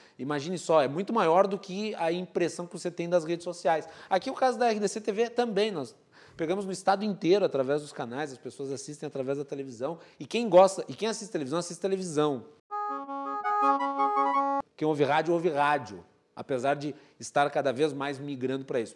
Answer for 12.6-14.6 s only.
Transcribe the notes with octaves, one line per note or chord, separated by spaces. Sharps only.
G#4
C#4
C#4
G#4
G#4 F#5
C#4 G#5
C#4 B5
G#4 C#6
C#4 C#6
B5
C#4 C#6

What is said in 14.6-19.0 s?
Quem ouve rádio, ouve rádio apesar de estar cada vez mais migrando para isso.